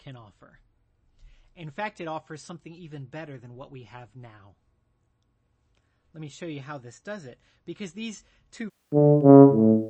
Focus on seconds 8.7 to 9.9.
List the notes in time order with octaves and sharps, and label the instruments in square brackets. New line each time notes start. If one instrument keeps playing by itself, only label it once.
[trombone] D3
C#3
A2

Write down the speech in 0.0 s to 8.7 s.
can offer. In fact, it offers something even better than what we have now. Let me show you how this does it. Because these two